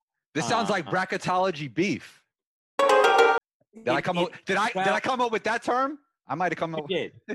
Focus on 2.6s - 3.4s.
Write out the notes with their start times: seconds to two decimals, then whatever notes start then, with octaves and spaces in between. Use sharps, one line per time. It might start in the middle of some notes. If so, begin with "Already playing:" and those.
2.79 C#5
2.89 G#4 C5
3.04 G4 A#4
3.18 G4 A#4